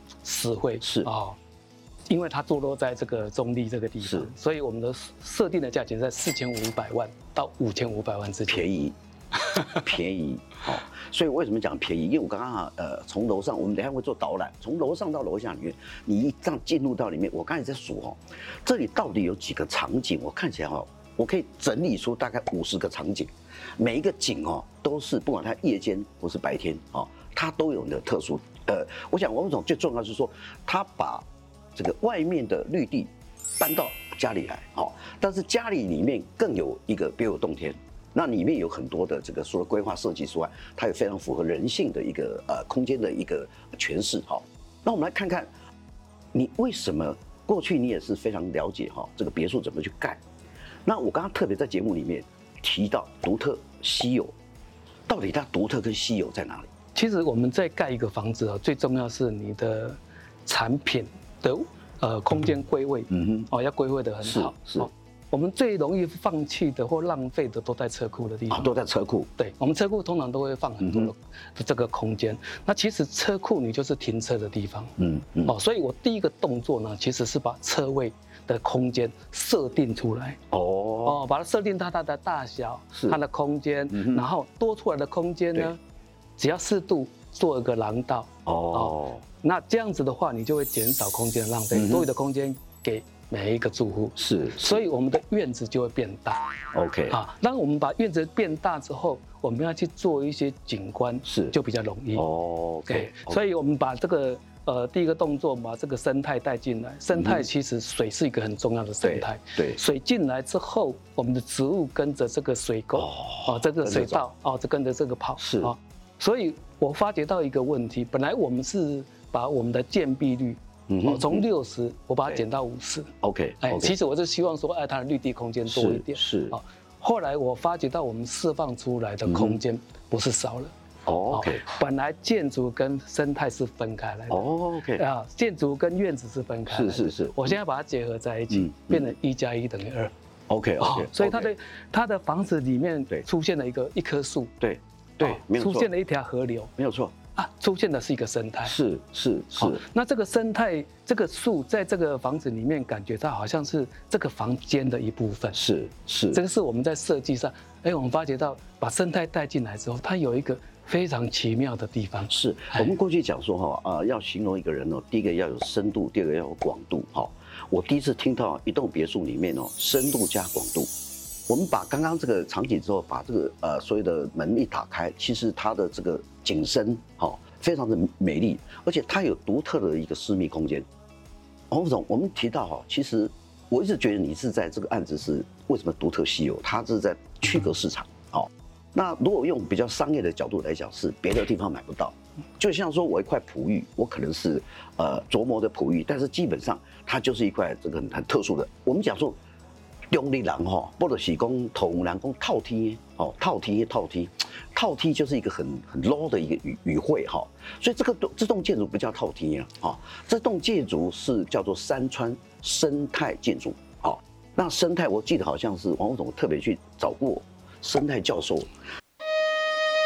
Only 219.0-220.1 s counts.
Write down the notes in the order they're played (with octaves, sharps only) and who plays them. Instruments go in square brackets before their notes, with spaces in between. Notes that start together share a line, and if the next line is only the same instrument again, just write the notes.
[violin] D#5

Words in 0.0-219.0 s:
实惠，是啊、哦，因为它坐落在这个中立这个地方，是，所以我们的设定的价钱在四千五百万到五千五百万之间，便宜。便宜，好，所以为什么讲便宜？因为我刚刚啊，呃，从楼上，我们等下会做导览，从楼上到楼下里面，你一这样进入到里面，我刚才在数哦，这里到底有几个场景？我看起来哈，我可以整理出大概五十个场景，每一个景哦，都是不管它夜间或是白天哦，它都有的特殊。呃，我想王总最重要是说，他把这个外面的绿地搬到家里来，好，但是家里里面更有一个别有洞天。那里面有很多的这个除了规划设计之外，它也非常符合人性的一个呃空间的一个诠释哈。那我们来看看，你为什么过去你也是非常了解哈这个别墅怎么去盖？那我刚刚特别在节目里面提到独特稀有，到底它独特跟稀有在哪里？其实我们在盖一个房子啊，最重要是你的产品的呃空间归位，嗯哼，哦要归位的很好，是。是我们最容易放弃的或浪费的都在车库的地方，都在车库。对，我们车库通常都会放很多的这个空间。那其实车库你就是停车的地方。嗯嗯。哦，所以我第一个动作呢，其实是把车位的空间设定出来。哦哦，把它设定它它的大小，它的空间，然后多出来的空间呢，只要适度做一个廊道。哦。那这样子的话，你就会减少空间的浪费，多余的空间给。每一个住户是，所以我们的院子就会变大。OK 啊，当我们把院子变大之后，我们要去做一些景观，是就比较容易。OK，所以我们把这个呃第一个动作，把这个生态带进来。生态其实水是一个很重要的生态。对，水进来之后，我们的植物跟着这个水沟啊，这个水道啊，就跟着这个跑。是啊，所以我发觉到一个问题，本来我们是把我们的建蔽率。哦，从六十我把它减到五十。OK，哎，其实我是希望说，哎，它的绿地空间多一点。是。啊，后来我发觉到我们释放出来的空间不是少了。OK。本来建筑跟生态是分开来的。OK。啊，建筑跟院子是分开。是是是。我现在把它结合在一起，变成一加一等于二。OK OK。所以它的它的房子里面出现了一个一棵树。对对，出现了一条河流。没有错。啊，出现的是一个生态，是是是。那这个生态，这个树在这个房子里面，感觉到好像是这个房间的一部分。是是，这个是我们在设计上，哎，我们发觉到把生态带进来之后，它有一个非常奇妙的地方。是我们过去讲说哈啊，要形容一个人哦，第一个要有深度，第二个要有广度。哈，我第一次听到一栋别墅里面哦，深度加广度。我们把刚刚这个场景之后，把这个呃所有的门一打开，其实它的这个景深好，非常的美丽，而且它有独特的一个私密空间。王副总，我们提到哈，其实我一直觉得你是在这个案子是为什么独特稀有？它是在区隔市场。好，那如果用比较商业的角度来讲，是别的地方买不到。就像说我一块璞玉，我可能是呃琢磨的璞玉，但是基本上它就是一块这个很特殊的。我们讲说。中坜人哈，或者是讲同人讲套梯哦，套梯套梯，套梯就是一个很很 low 的一个语语汇哈，所以这个这栋建筑不叫套梯啊，哦，这栋建筑是叫做山川生态建筑，好，那生态我记得好像是王总特别去找过生态教授，